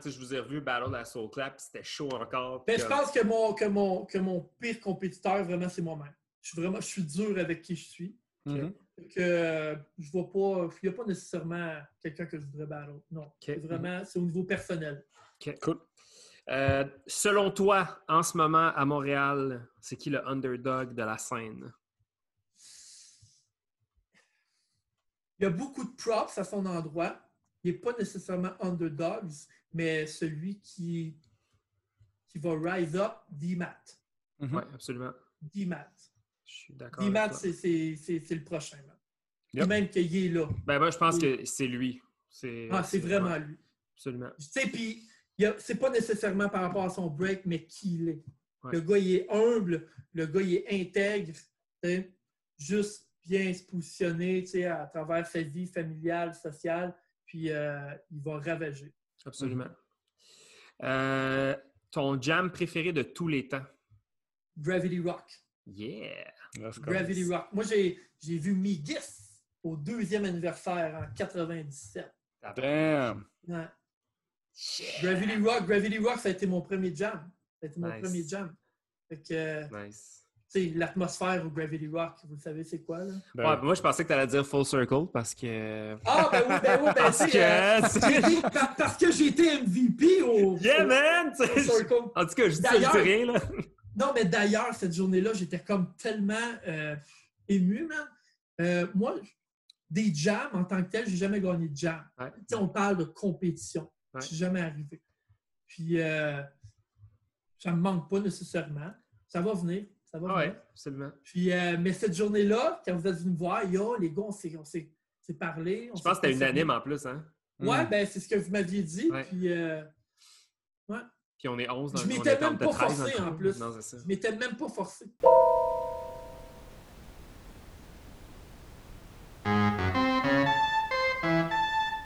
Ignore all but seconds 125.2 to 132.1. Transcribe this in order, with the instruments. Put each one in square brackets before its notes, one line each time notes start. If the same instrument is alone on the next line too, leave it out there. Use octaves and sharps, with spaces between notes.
[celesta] B4 C5 D#5 E5 A#5 B5
[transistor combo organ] G#2
F#2
C4
C#3
A5
C5
E3
A5